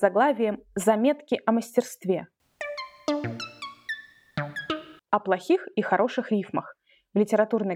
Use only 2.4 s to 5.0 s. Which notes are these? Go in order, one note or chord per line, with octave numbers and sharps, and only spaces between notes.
D5
C6
D4
A#2
E6
C#6
A6
D3
G#6
D#4